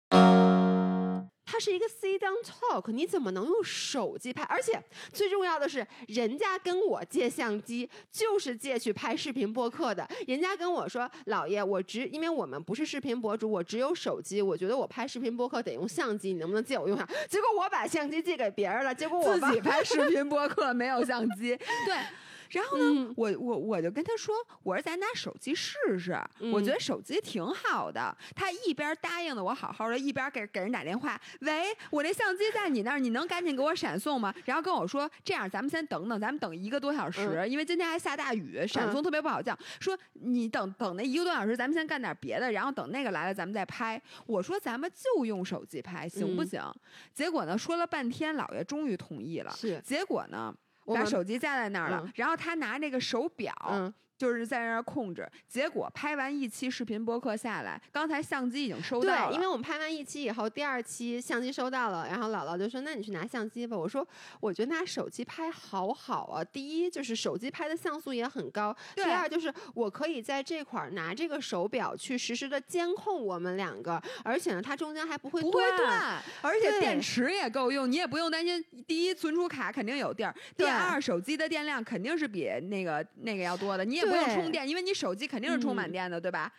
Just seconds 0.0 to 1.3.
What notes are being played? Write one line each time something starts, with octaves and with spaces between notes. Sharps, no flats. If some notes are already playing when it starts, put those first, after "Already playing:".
F#2 F#3 A#3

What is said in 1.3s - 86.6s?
它是一个 sit down talk，你怎么能用手机拍？而且最重要的是，人家跟我借相机就是借去拍视频播客的。人家跟我说：“老爷，我只因为我们不是视频博主，我只有手机，我觉得我拍视频播客得用相机，你能不能借我用下？” 结果我把相机借给别人了，结果我自己拍视频播客没有相机， 对。然后呢，嗯我我我就跟他说，我说咱拿手机试试，嗯我觉得手机挺好的。他一边答应的我好好的，一边给给人打电话，喂，我那相机在你那儿，你能赶紧给我闪送吗？然后跟我说，这样咱们先等等，咱们等一个多小时，嗯因为今天还下大雨，闪送特别不好叫。说你等等那一个多小时，咱们先干点别的，然后等那个来了咱们再拍。我说咱们就用手机拍，行不嗯行？结果呢，说了半天，老爷终于同意了。是结果呢，把手机架在那儿了，嗯。然后他拿那个手表，嗯就是在那儿控制。结果拍完一期视频播客下来，刚才相机已经收到了对，，因为我们拍完一期以后，第二期相机收到了，然后姥姥就说：“那你去拿相机吧。”我说：“我觉得拿手机拍好好啊，第一就是手机拍的像素也很高，第二就是我可以在这块儿拿这个手表去实时的监控我们两个，而且呢，它中间还不会不会断，而且电池也够用，你也不用担心。第一，存储卡肯定有地儿；第二，手机的电量肯定是比那个那个要多的，你也不用充电，因为你手机肯定是充满电的，对吧？